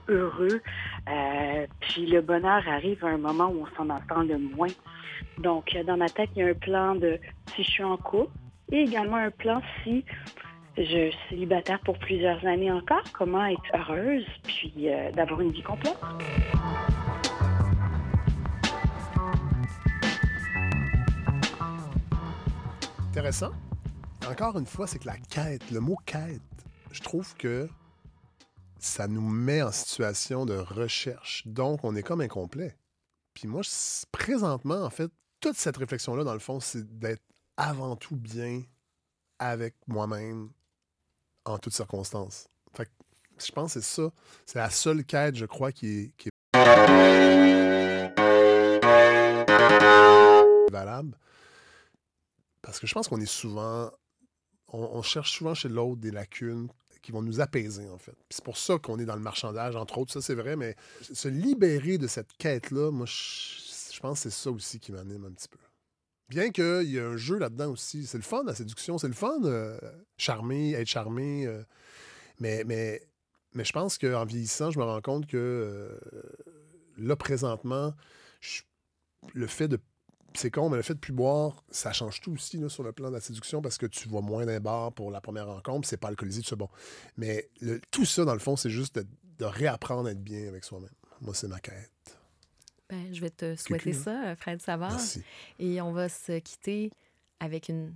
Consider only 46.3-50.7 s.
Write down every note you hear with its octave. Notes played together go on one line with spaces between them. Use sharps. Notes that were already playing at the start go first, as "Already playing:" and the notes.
B2
A#2
G#2
F#2
G#2
A#2
G#2
A#2
G#2
G#2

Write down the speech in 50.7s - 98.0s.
valable. Parce que je pense qu'on est souvent. On cherche souvent chez l'autre des lacunes qui vont nous apaiser, en fait. C'est pour ça qu'on est dans le marchandage, entre autres. Ça, c'est vrai, mais se libérer de cette quête-là, moi, je, pense que c'est ça aussi qui m'anime un petit peu. Bien qu'il y ait un jeu là-dedans aussi. C'est le fun, la séduction. C'est le fun, euh, charmer, être charmé. euh, mais, je pense qu'en vieillissant, je me rends compte que euh, là, présentement, le fait de. C'est con, mais le fait de plus boire, ça change tout aussi là, sur le plan de la séduction parce que tu vois moins d'un bar pour la première rencontre, c'est pas alcoolisé, tout ça. Bon. Mais le- tout ça, dans le fond, c'est juste de, de réapprendre à être bien avec soi-même. Moi, c'est ma quête. Ben, je vais te souhaiter hein? ça, Fred Savard. Merci. Et on va se quitter avec une